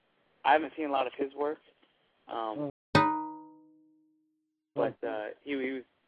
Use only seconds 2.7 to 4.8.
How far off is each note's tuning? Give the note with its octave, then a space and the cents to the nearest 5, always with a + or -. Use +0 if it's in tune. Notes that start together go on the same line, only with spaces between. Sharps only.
D#4 +0 B4 +0